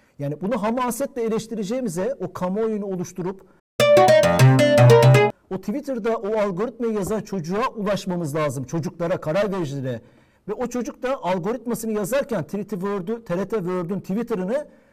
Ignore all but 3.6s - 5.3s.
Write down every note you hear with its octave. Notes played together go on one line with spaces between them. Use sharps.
D5
F#4
D#4
F2
C3
D4
B2
A#4
C3
G#4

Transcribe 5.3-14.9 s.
o Twitter'da o algoritmayı yazan çocuğa ulaşmamız lazım. Çocuklara, karar vericilere. Ve o çocuk da algoritmasını yazarken TRT World'ü, TRT World'ün Twitter'ını